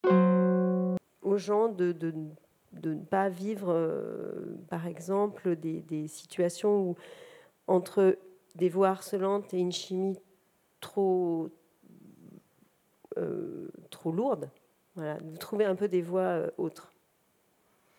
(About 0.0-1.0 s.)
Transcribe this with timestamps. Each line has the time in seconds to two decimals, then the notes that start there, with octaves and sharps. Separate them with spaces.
0.04 F#4
0.07 C5
0.10 F#3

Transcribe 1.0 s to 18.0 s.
aux gens de, ne pas vivre, par exemple, des, situations où entre des voix harcelantes et une chimie trop euh, trop lourde. Voilà, de trouver un peu des voix euh, autres.